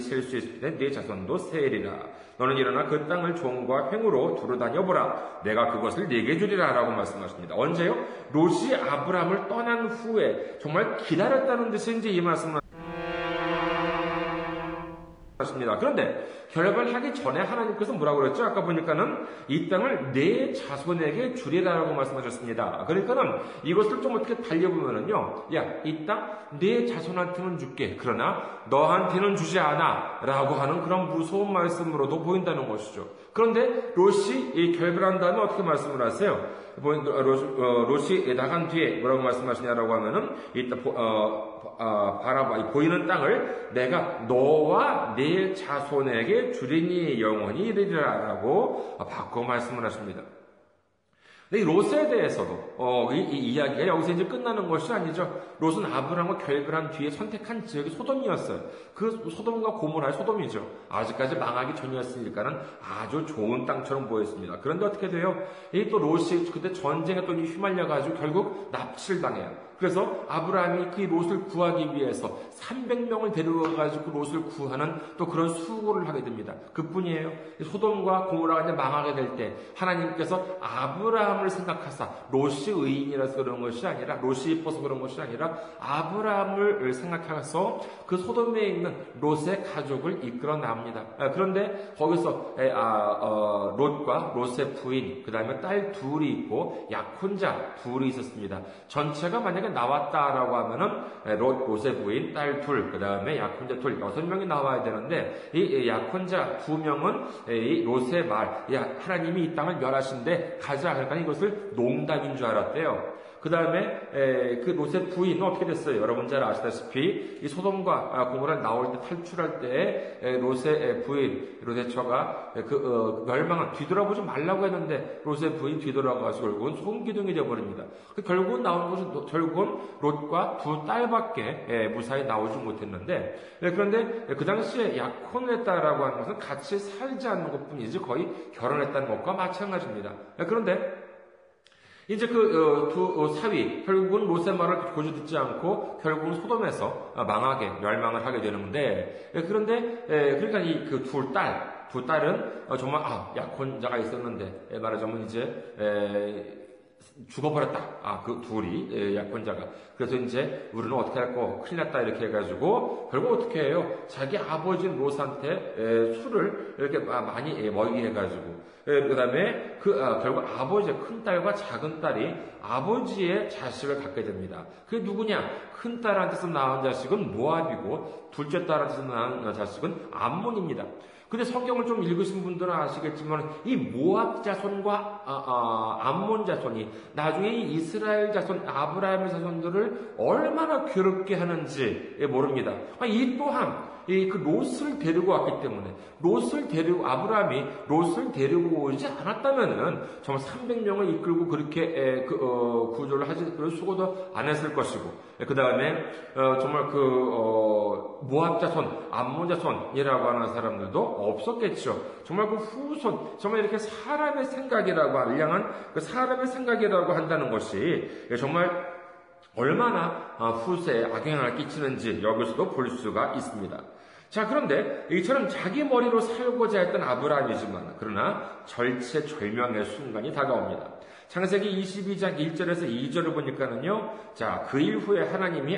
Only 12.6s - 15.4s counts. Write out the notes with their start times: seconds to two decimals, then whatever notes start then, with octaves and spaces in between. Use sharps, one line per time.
12.77 E3 F3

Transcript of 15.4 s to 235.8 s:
하십니다. 그런데 결발하기 전에 하나님께서 뭐라고 그랬죠? 아까 보니까는 이 땅을 네 자손에게 주리라라고 말씀하셨습니다. 그러니까는 이것을 좀 어떻게 달려보면은요, 야, 이땅네 자손한테는 줄게. 그러나 너한테는 주지 않아. 라고 하는 그런 무서운 말씀으로도 보인다는 것이죠. 그런데 롯이 결별 한 다음에 어떻게 말씀을 하세요? 어, 롯이 나간 뒤에 뭐라고 말씀하시냐라고 하면은 이따 어, 어, 바라봐 보이는 땅을 내가 너와 네 자손에게 주리니 영원히 이르리라라고 바꿔 말씀을 하십니다. 이 롯에 대해서도 어, 이, 이, 이야기가 여기서 이제 끝나는 것이 아니죠. 롯은 아브라함과 결별한 뒤에 선택한 지역이 소돔이었어요. 그 소돔과 고모라의 소돔이죠. 아직까지 망하기 전이었으니까는 아주 좋은 땅처럼 보였습니다. 그런데 어떻게 돼요? 이또 롯이 그때 전쟁에 또 휘말려 가지고 결국 납치를 당해요. 그래서 아브라함이 그 롯을 구하기 위해서 300명을 데려가 가지고 롯을 구하는 또 그런 수고를 하게 됩니다. 그뿐이에요. 소돔과 고모라가 이제 망하게 될때 하나님께서 아브라함을 생각하사 롯이 의인이라서 그런 것이 아니라 롯이 이뻐서 그런 것이 아니라 아브라함을 생각하서 그 소돔에 있는 롯의 가족을 이끌어 납니다. 아, 그런데 거기서 아, 어, 롯과 롯의 부인 그 다음에 딸 둘이 있고 약혼자 둘이 있었습니다. 전체가 만약에 나왔다라고 하면은 롯, 롯의 부인, 딸 둘, 그 다음에 약혼자 둘, 여섯 명이 나와야 되는데 이 약혼자 두 명은 이 롯의 말, 야 하나님이 이 땅을 멸하신데 가자. 그러니까 이것을 농담인 줄 알았대요. 그 다음에 그 롯의 부인은 어떻게 됐어요? 여러분 잘 아시다시피 이 소돔과 아, 고모라 나올 때 탈출할 때 롯의 부인 롯의 처가 그 어, 멸망을 뒤돌아보지 말라고 했는데 롯의 부인 뒤돌아가서 결국은 송기둥이 되어버립니다. 그 결국은 나온 것은 결국은 롯과 두 딸밖에 무사히 나오지 못했는데 그런데 그 당시에 약혼했다라고 하는 것은 같이 살지 않는 것뿐이지 거의 결혼했다는 것과 마찬가지입니다. 그런데 이제 그두 어, 어, 사위 결국은 롯의 말을 고주 듣지 않고 결국은 소돔에서 망하게 멸망을 하게 되는데 예, 그런데 예, 그러니까 이그둘 딸, 두 딸은 어, 정말 아 약혼자가 있었는데 예, 말하자면 이제 죽어버렸다. 아, 그 둘이, 예, 약혼자가. 그래서 이제, 우리는 어떻게 할 거, 큰일 났다, 이렇게 해가지고, 결국 어떻게 해요? 자기 아버지인 롯한테, 예, 술을 이렇게 많이 예, 먹이게 해가지고, 그 다음에, 그, 아, 결국 아버지의 큰딸과 작은 딸이 아버지의 자식을 갖게 됩니다. 그게 누구냐? 큰 딸한테서 낳은 자식은 모압이고, 둘째 딸한테서 낳은 자식은 암몬입니다. 근데 성경을 좀 읽으신 분들은 아시겠지만 이 모압 자손과 아, 아, 암몬 자손이 나중에 이스라엘 자손 아브라함의 자손들을 얼마나 괴롭게 하는지 모릅니다. 아, 이 또한 그 롯을 데리고 왔기 때문에 롯을 데리고 아브라함이 롯을 데리고 오지 않았다면은 정말 300명을 이끌고 그렇게 그, 어, 구조를 하지 그럴 수고도 안 했을 것이고 그 다음에 어, 정말 그 어, 모압 자손, 암몬 자손이라고 하는 사람들도 없었겠죠. 정말 그 후손, 정말 이렇게 사람의 생각이라고 알량한 그 사람의 생각이라고 한다는 것이 정말 얼마나 아, 후세에 악영향을 끼치는지 여기서도 볼 수가 있습니다. 자, 그런데 이처럼 자기 머리로 살고자 했던 아브라함이지만 그러나 절체절명의 순간이 다가옵니다. 창세기 22장 1절에서 2절을 보니까는요. 자, 그일 후에 하나님이